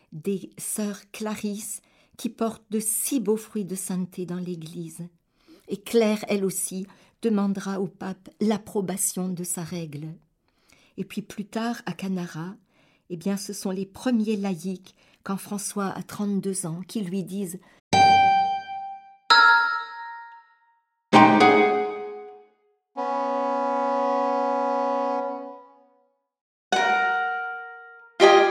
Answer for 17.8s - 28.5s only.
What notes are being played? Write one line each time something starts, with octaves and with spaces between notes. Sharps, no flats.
G5
A#5 E6 F6 G#6
G#3 D#4 G4 G5 C6
G#4 F#5
B3 C#4
A#4 F#5
F4 G4 D#5 G#5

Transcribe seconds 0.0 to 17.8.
des sœurs Clarisse qui portent de si beaux fruits de sainteté dans l'Église. Et Claire, elle aussi, demandera au pape l'approbation de sa règle. Et puis plus tard, à Canara, eh bien, ce sont les premiers laïcs, quand François a 32 ans, qui lui disent